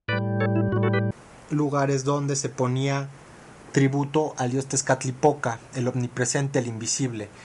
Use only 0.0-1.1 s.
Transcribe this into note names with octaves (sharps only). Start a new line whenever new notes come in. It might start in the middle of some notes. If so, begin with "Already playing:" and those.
A2 G3 B4 D5
A4 C#5
E4
A2 G3 F#4
F#4 A4
G4 B4